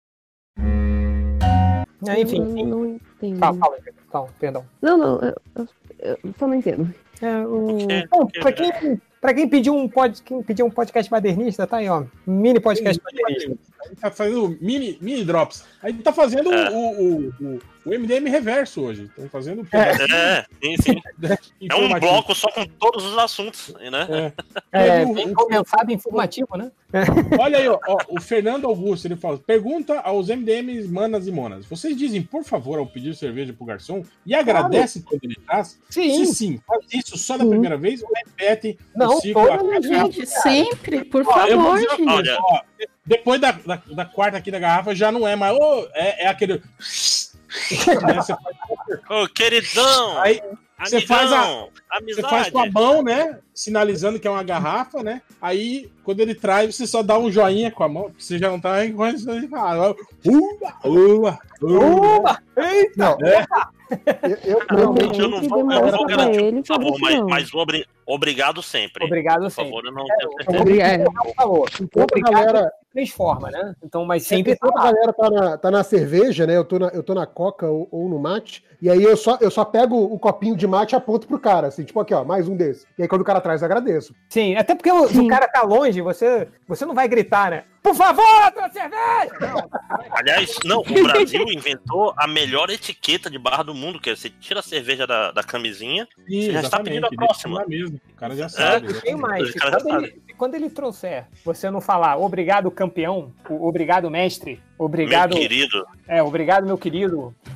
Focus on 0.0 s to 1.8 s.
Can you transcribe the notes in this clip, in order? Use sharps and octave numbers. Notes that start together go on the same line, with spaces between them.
C#2 G#2
F#2 C4 D#4 F#5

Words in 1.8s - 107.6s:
É, enfim. Não, não entendo. Fala, fala, fala, perdão. Não, não, eu, eu, eu só não entendo. É, o... Bom, pra quem Pra quem pediu um, pod, quem pediu um podcast modernista, tá aí, ó. Mini podcast modernista. A gente tá fazendo mini, mini drops. A gente tá fazendo o, o, o, o, MDM reverso hoje. Estão fazendo. É, é, sim, sim. é um bloco só com todos os assuntos, né? É, é bem condensado informativo, né? Olha aí, ó, ó, o Fernando Augusto, ele fala: pergunta aos MDMs, manas e monas. Vocês dizem, por favor, ao pedir cerveja pro garçom e agradece claro. quando ele traz? Sim. Se sim, faz isso só da primeira vez ou repete Não, Toda gente, sempre, por ó, favor, gente. Olha, ó, depois da, da, da, quarta aqui da garrafa já não é mais. Oh, é, é aquele. Ô, queridão! Aí, você faz, a, você faz com a mão, né? Sinalizando que é uma garrafa, né? Aí, quando ele traz, você só dá um joinha com a mão, você já não tá em condições de falar. Uba, uba, uba! Eita! Não, é. Eu, eu, realmente eu não vou, eu não vou garantir, por favor, mas, mas obri, obrigado sempre. Obrigado sempre. Por favor, eu não é, tenho Obrigado, por favor. Obrigado, galera transforma, né? Então, mas sempre. É, a galera tá na, tá na cerveja, né? Eu tô na, eu tô na coca ou, ou, no mate, e aí eu só, eu só pego o copinho de mate e aponto pro cara, assim, tipo aqui, ó, mais um desse. E aí quando o cara traz, eu agradeço. Sim, até porque o, o cara tá longe, você, você não vai gritar, né? Por favor, outra cerveja! Não. Aliás, não, o Brasil inventou a melhor etiqueta de barra do mundo, que é você tira a cerveja da, da camisinha, Sim, você já está pedindo a próxima. Mesmo. O cara já sabe. É, tem mais. Quando ele, quando ele trouxer, você não falar obrigado, campeão, obrigado, mestre, obrigado. Meu querido. É, obrigado, meu querido.